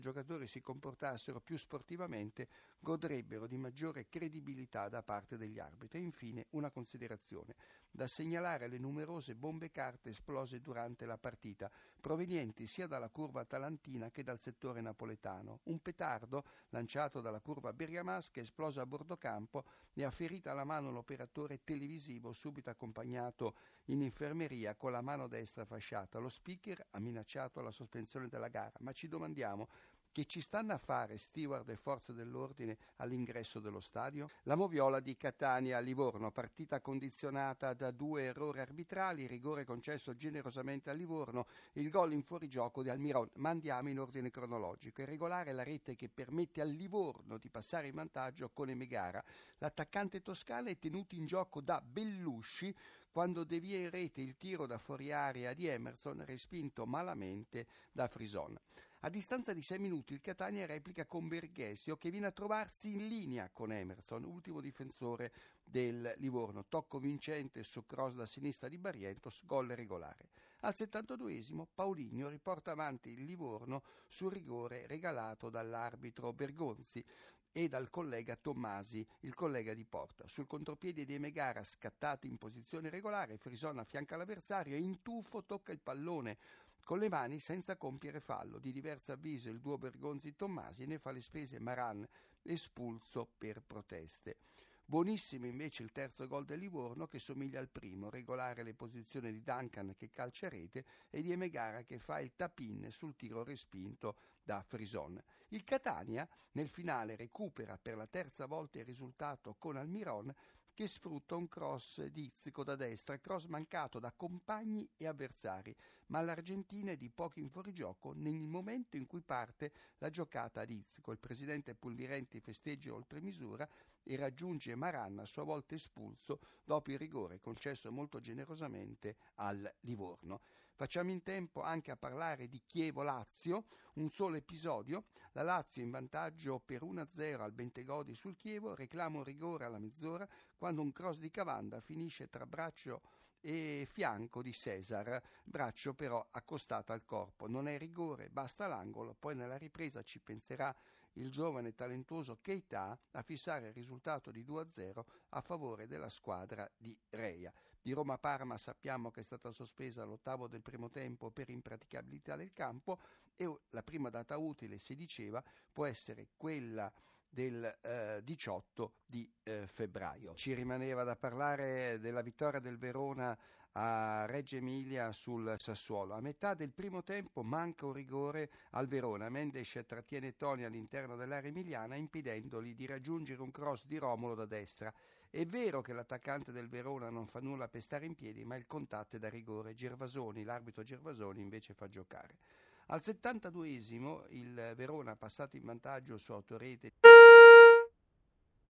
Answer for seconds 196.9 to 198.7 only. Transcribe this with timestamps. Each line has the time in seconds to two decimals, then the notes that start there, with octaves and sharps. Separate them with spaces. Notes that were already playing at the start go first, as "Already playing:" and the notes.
197.04 A#4